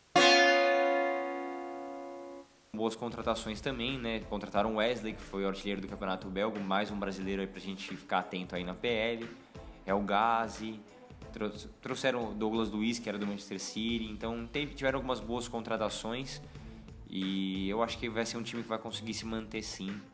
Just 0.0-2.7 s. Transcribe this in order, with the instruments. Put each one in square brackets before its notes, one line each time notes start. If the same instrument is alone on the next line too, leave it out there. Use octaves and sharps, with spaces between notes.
[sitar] B3 C#4 F4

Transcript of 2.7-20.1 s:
boas contratações também, né? Contrataram Wesley, que foi o artilheiro do Campeonato Belga, mais um brasileiro aí pra gente ficar atento aí na PL é o Gazi, trouxeram Douglas Luiz, que era do Manchester City, então teve, tiveram algumas boas contratações e eu acho que vai ser um time que vai conseguir se manter sim